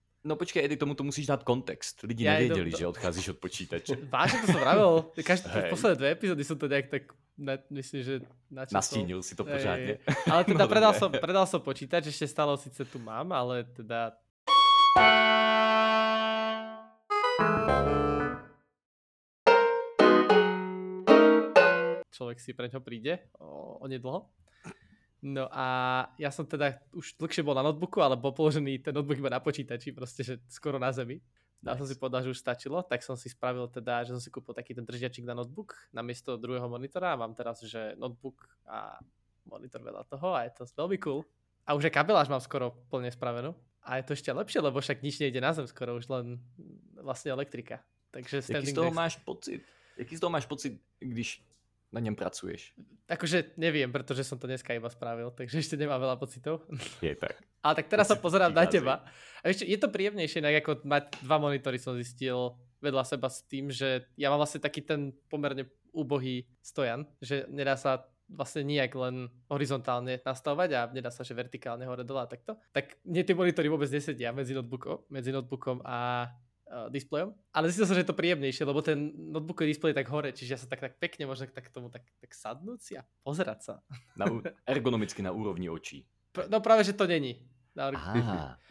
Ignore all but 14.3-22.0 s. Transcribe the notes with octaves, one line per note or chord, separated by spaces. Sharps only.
C#6
A3 F#5
G#4
B4
E3 G#3 A3
C#2 C4
D3
B3
A#4 C5 A#5
F3 G#3 B3 D#4 F#4
F#3 G#4 G#5
A3 C#4 D#4 A#4
F3 B4 C#5 A5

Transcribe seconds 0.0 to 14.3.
No počkej, Edy, tomu to musíš dát kontext. Lidi ja nevěděli, to... že odcházíš od počítače. Vážne to som vravel. Každé, hey. posledné dve epizódy som to nejak tak, na, myslím, že načasol. Nastínil si to pořádne. Hey. Ale teda no, predal, som, predal som počítač, ešte stále síce tu mám, ale teda